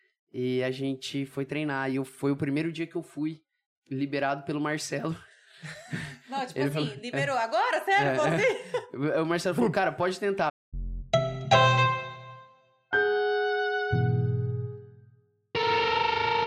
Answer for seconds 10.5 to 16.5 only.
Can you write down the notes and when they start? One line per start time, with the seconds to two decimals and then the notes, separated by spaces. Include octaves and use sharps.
10.73 F1
11.14 C3 E5
11.51 B2 C5 C#5 E5 G5
12.93 G#4 F#5 G6
13.92 G#2 B2 E3
15.55 A4 A#4